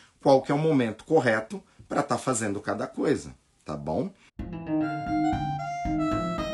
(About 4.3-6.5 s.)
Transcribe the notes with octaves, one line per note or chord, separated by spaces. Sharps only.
F3
E3
D#3
D3 F5
D#3 F5
F#5
D3 G5
F5
D#3
E5
F3
E3 D#5